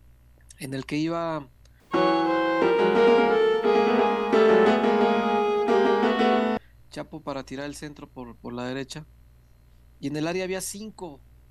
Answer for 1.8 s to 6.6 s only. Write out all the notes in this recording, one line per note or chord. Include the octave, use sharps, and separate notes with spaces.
E3 F#3 C#5
C5
F3 G3 A#4
F#3 G#3
G#3 A#3 A#4
G#3 A#3
G#3 A#3
A4
G#3 A#3 G#4
G#3 A#3
A3 B3
G#3 A#3 G#4
G3 A3 A4
F#3 G#3
A3 B3 G#4
G#3 A#3
G#3 A#3 G#4
G#3 A#3 G4
G#3 A#3
A3 B3 F#4
A3 B3